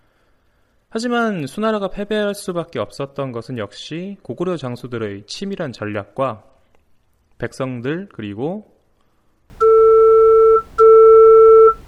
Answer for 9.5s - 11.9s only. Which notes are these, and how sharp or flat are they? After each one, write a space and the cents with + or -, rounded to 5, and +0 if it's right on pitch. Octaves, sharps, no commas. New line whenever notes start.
A4 +20
A4 +20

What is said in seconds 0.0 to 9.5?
하지만 수나라가 패배할 수밖에 없었던 것은 역시 고구려 장수들의 치밀한 전략과 백성들 그리고